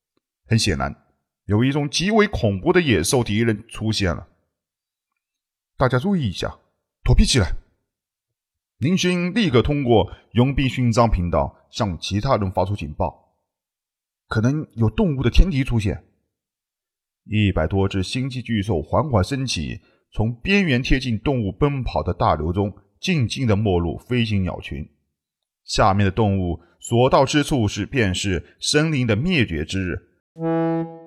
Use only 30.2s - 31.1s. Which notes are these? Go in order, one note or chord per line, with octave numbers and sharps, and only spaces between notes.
E3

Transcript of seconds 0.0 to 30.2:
很显然，有一种极为恐怖的野兽敌人出现了。大家注意一下，躲避起来！林勋立刻通过佣兵勋章频道向其他人发出警报，可能有动物的天敌出现。一百多只星际巨兽缓缓升起，从边缘贴近动物奔跑的大流中，静静的没入飞行鸟群。下面的动物所到之处是便是森林的灭绝之日，